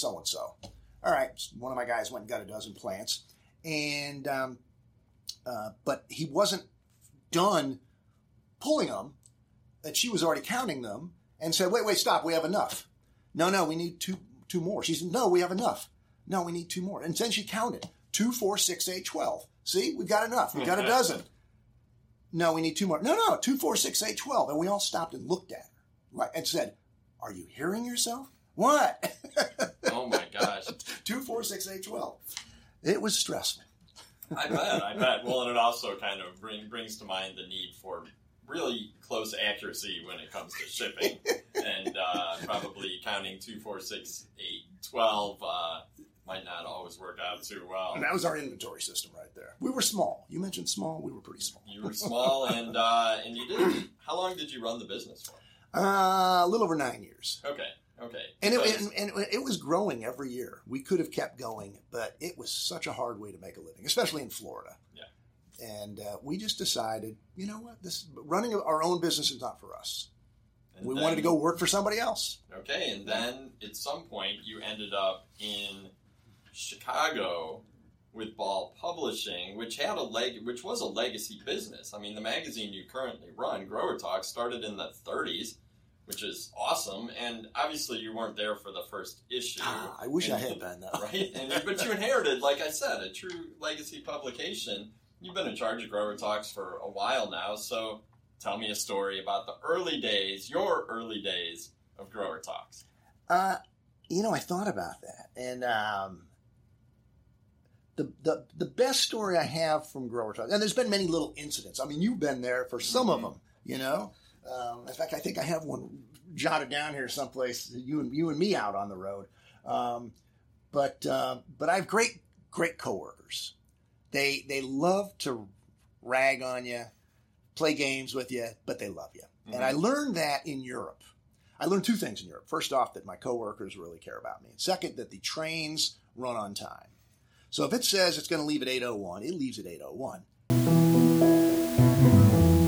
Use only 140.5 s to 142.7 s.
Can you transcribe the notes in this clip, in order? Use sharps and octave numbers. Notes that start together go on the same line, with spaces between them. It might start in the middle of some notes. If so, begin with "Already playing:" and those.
Already playing: B2 E4
E3
B3
E4
E4
B2 E4
C3
B3
G2
A2
E3
F2